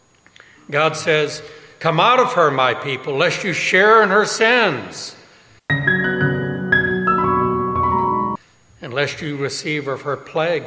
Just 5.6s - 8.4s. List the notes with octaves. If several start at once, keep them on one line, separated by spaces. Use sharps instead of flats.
C#3 A#6
F#3 G#6
B3 F#6
C#3 F#6
C#3
F#3
B2 G#6
F#3
A#3 E6
B5
B2 C#6
B2
F#3
B2 C#6
B5
G#3 A#5
B5
D#4